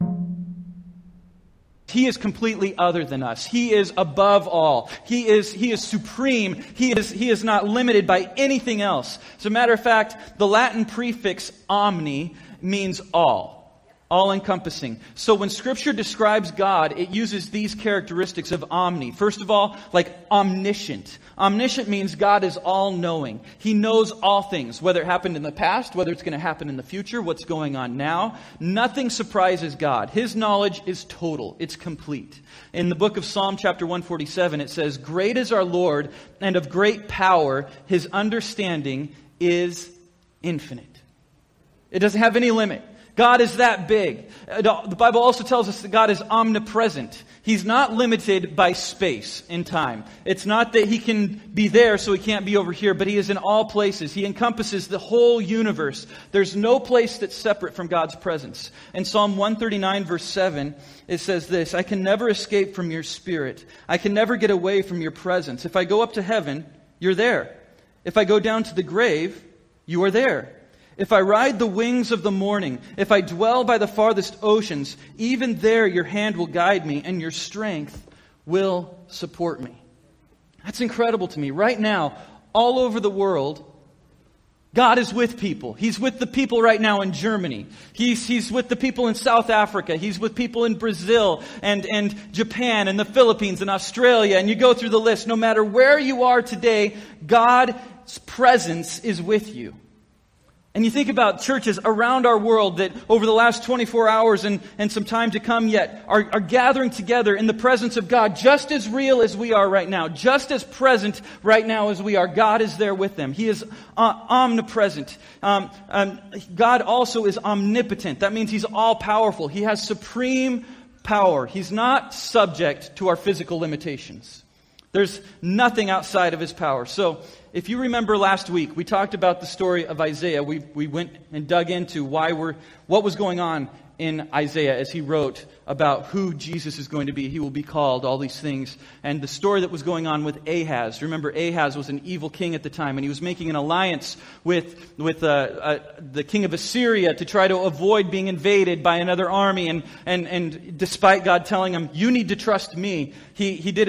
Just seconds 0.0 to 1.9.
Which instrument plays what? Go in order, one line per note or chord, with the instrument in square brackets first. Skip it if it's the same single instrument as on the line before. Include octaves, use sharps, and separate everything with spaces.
[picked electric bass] F3 F#3 G#3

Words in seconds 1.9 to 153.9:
He is completely other than us. He is above all. He is, he is supreme. He is, he is not limited by anything else. As a matter of fact, the Latin prefix omni means all all encompassing. So when scripture describes God, it uses these characteristics of omni. First of all, like omniscient. Omniscient means God is all knowing. He knows all things, whether it happened in the past, whether it's going to happen in the future, what's going on now. Nothing surprises God. His knowledge is total. It's complete. In the book of Psalm chapter 147, it says, Great is our Lord and of great power. His understanding is infinite. It doesn't have any limit. God is that big. Uh, the Bible also tells us that God is omnipresent. He's not limited by space and time. It's not that he can be there so he can't be over here, but he is in all places. He encompasses the whole universe. There's no place that's separate from God's presence. In Psalm 139 verse 7, it says this, I can never escape from your spirit. I can never get away from your presence. If I go up to heaven, you're there. If I go down to the grave, you are there. If I ride the wings of the morning, if I dwell by the farthest oceans, even there your hand will guide me and your strength will support me. That's incredible to me. Right now, all over the world, God is with people. He's with the people right now in Germany. He's, he's with the people in South Africa. He's with people in Brazil and, and Japan and the Philippines and Australia. And you go through the list. No matter where you are today, God's presence is with you. And you think about churches around our world that over the last 24 hours and, and some time to come yet are, are gathering together in the presence of God just as real as we are right now, just as present right now as we are. God is there with them. He is uh, omnipresent. Um, um, God also is omnipotent. That means He's all powerful. He has supreme power. He's not subject to our physical limitations. There's nothing outside of His power. So, if you remember last week, we talked about the story of Isaiah. We, we went and dug into why we're, what was going on in Isaiah as he wrote about who Jesus is going to be. He will be called, all these things. And the story that was going on with Ahaz. Remember, Ahaz was an evil king at the time, and he was making an alliance with, with uh, uh, the king of Assyria to try to avoid being invaded by another army. And, and, and despite God telling him, You need to trust me, he, he did